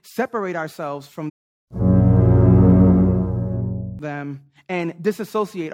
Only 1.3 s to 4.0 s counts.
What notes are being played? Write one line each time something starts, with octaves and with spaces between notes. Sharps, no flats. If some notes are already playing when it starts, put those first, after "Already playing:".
A#1 F#2